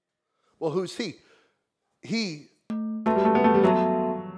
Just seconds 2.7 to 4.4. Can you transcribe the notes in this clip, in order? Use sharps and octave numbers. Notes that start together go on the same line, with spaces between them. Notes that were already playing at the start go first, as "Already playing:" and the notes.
Already playing: A3
A3 F#4 B4 E5 A5
G3
A3
B3
A3
G3
F#3 B3 F#4 A4 E5 A5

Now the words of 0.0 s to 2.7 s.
Well, who's he? He